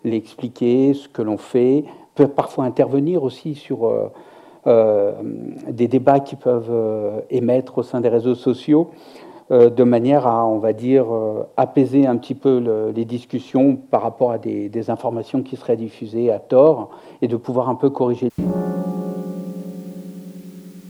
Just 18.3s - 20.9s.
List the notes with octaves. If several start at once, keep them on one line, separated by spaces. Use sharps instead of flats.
F3 F#3 G#3 C#4 D4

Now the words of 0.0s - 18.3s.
l'expliquer, ce que l'on fait, peut parfois intervenir aussi sur euh, des débats qui peuvent émettre au sein des réseaux sociaux. Euh, de manière à, on va dire, euh, apaiser un petit peu les discussions par rapport à des, informations qui seraient diffusées à tort et de pouvoir un peu corriger